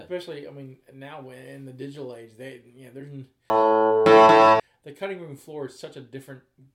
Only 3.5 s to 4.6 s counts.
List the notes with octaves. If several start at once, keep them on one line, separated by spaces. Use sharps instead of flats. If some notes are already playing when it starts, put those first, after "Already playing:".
Already playing: A2
A2
A2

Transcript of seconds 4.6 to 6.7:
the cutting room floor is such a different.